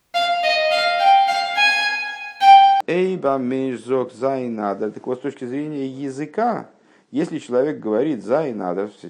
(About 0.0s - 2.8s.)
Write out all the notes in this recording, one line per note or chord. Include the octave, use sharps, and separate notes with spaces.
F5
D#5
F5
G5
F5
G#5
G5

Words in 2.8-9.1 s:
Эйба межзок зайнадер. Так вот, с точки зрения языка, если человек говорит зайнадер,